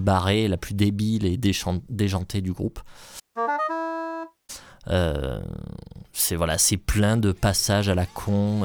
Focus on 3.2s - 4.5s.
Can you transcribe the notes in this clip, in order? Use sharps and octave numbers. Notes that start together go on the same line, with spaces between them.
A#3
D4
D#5
E4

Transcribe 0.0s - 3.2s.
barrée, la plus débile et déjantée du groupe.